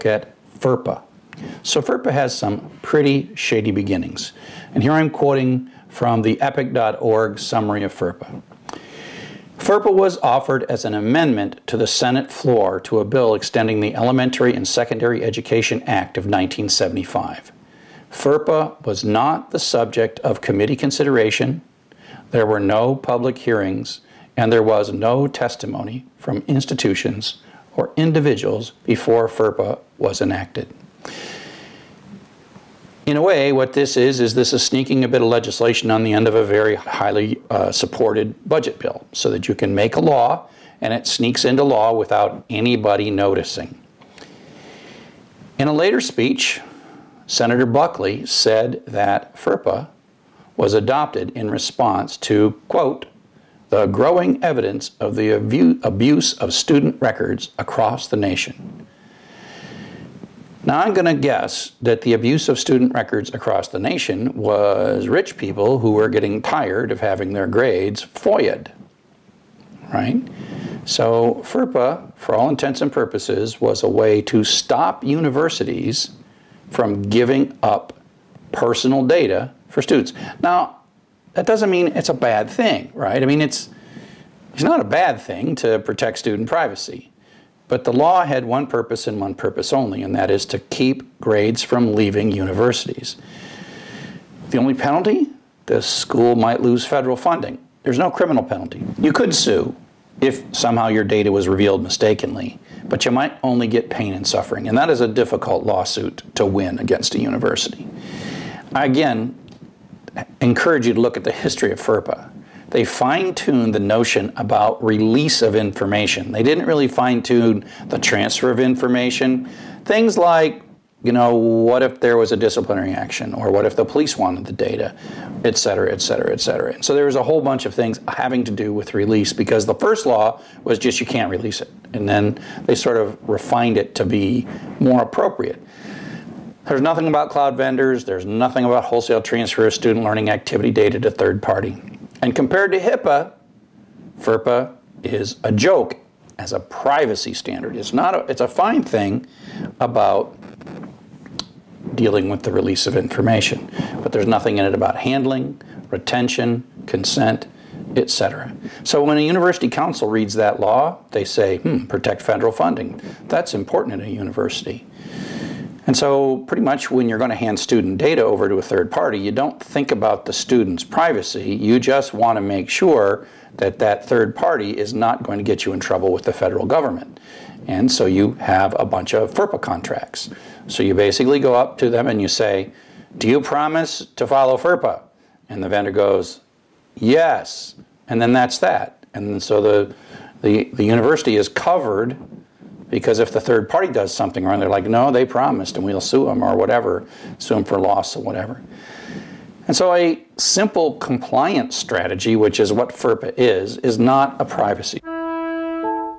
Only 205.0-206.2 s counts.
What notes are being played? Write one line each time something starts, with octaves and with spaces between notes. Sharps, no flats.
E4
A4 A5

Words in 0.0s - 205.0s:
at FERPA. So FERPA has some pretty shady beginnings. And here I'm quoting from the epic.org summary of FERPA. FERPA was offered as an amendment to the Senate floor to a bill extending the Elementary and Secondary Education Act of 1975. FERPA was not the subject of committee consideration, there were no public hearings, and there was no testimony from institutions or individuals before FERPA was enacted. In a way, what this is, is this is sneaking a bit of legislation on the end of a very highly uh, supported budget bill so that you can make a law and it sneaks into law without anybody noticing. In a later speech, Senator Buckley said that FERPA was adopted in response to, quote, the growing evidence of the abuse of student records across the nation. Now, I'm going to guess that the abuse of student records across the nation was rich people who were getting tired of having their grades FOIA'd, right? So, FERPA, for all intents and purposes, was a way to stop universities from giving up personal data for students. Now, that doesn't mean it's a bad thing, right? I mean, it's, it's not a bad thing to protect student privacy. But the law had one purpose and one purpose only, and that is to keep grades from leaving universities. The only penalty? The school might lose federal funding. There's no criminal penalty. You could sue if somehow your data was revealed mistakenly, but you might only get pain and suffering, and that is a difficult lawsuit to win against a university. I again encourage you to look at the history of FERPA they fine tuned the notion about release of information. They didn't really fine tune the transfer of information. Things like, you know, what if there was a disciplinary action, or what if the police wanted the data, et cetera, et cetera, et cetera. And so there was a whole bunch of things having to do with release because the first law was just you can't release it. And then they sort of refined it to be more appropriate. There's nothing about cloud vendors, there's nothing about wholesale transfer of student learning activity data to third party. And compared to HIPAA, FERPA is a joke as a privacy standard. It's not a, it's a fine thing about dealing with the release of information, but there's nothing in it about handling, retention, consent, etc. So when a university counsel reads that law, they say, hmm, protect federal funding. That's important in a university. And so, pretty much when you're going to hand student data over to a third party, you don't think about the student's privacy. You just want to make sure that that third party is not going to get you in trouble with the federal government. And so, you have a bunch of FERPA contracts. So, you basically go up to them and you say, Do you promise to follow FERPA? And the vendor goes, Yes. And then that's that. And so the, the, the university is covered because if the third party does something wrong, they're like, no, they promised, and we'll sue them or whatever, sue them for loss or whatever. And so, a simple compliance strategy, which is what FERPA is, is not a privacy